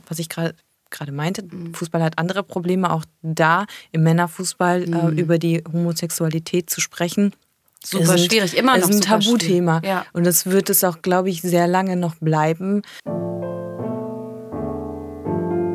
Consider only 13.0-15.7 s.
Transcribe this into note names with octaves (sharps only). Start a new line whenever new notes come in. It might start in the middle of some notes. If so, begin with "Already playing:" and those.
A2 F3 A3 D5
C5
B2 A3 A4
E2 D3 A3
G2 F3 A3 A4
F4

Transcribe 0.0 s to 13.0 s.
was ich gerade gerade meinte, mhm. Fußball hat andere Probleme, auch da im Männerfußball äh, mhm. äh, über die Homosexualität zu sprechen. Super sind, schwierig, immer noch. Es ist ein Tabuthema. Ja. Und das wird es auch, glaube ich, sehr lange noch bleiben,